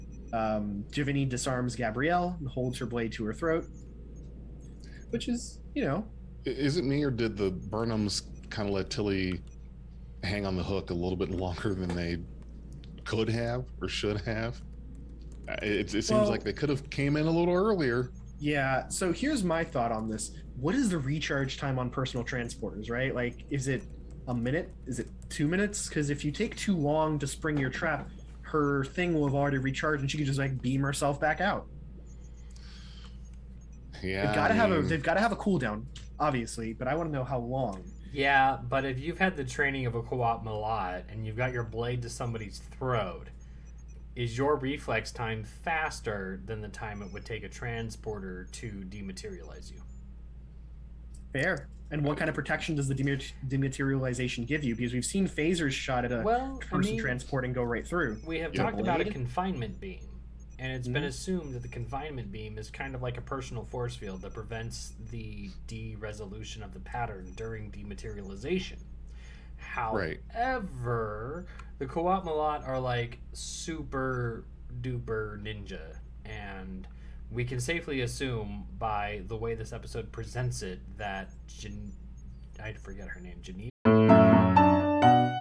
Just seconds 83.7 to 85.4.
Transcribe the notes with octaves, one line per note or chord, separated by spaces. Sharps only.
A2
F#2 E5
F#2
D4 A5
D4
B2 F#5